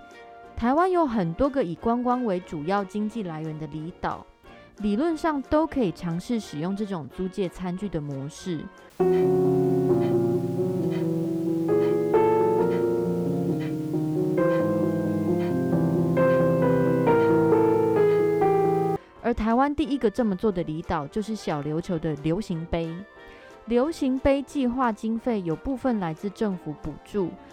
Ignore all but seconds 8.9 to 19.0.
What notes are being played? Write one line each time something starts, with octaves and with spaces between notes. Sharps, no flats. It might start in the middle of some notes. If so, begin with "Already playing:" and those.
F2 F#4
C#3
C#3
F2
A#2
A#2
A#2
F#3
E3
E3
E3
E3
A#2 G#4
A#2
A#2 A4
F#3
F2 A#4
F3
F2
C#3
D#3
D#3
D#3
F#3
E3 C5
G#2
E3
G#2
F3
C3
E2
F3
C3 C5
E2
C3 B4
E2
A2 A#4
E3
E3 A4
E3
E3 G#4
E3
E3 G4
E3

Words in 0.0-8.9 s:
台湾有很多个以观光为主要经济来源的离岛，理论上都可以尝试使用这种租借餐具的模式。